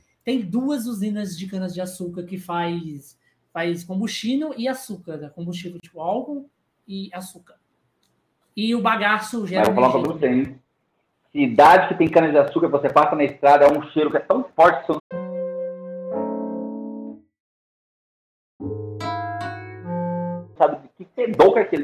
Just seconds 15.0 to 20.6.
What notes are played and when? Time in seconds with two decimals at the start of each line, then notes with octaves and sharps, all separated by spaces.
15.11 F#3 C5
16.11 A3 C#4 D#4
18.60 G#2 G#4 A4
19.00 E4 F5
19.41 F#4
19.80 F3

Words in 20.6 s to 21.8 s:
sabe de que fedor que é aquele